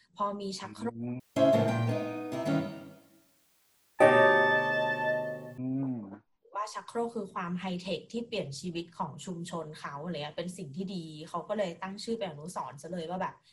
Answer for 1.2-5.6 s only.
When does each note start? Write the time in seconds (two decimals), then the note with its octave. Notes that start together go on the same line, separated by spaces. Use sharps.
1.36 A2 C#3 C#4 E4 C5 E5
1.52 A2 C#3 F3 A#3 B3
1.68 A#2 G5
1.87 B3 D4 D#4
2.32 C3 E4
2.45 G2 D#3 E3 B3 C#4
4.00 D2 B2 D#4 G4 C#5 D#5 A5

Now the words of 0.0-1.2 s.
พอมีชักโครก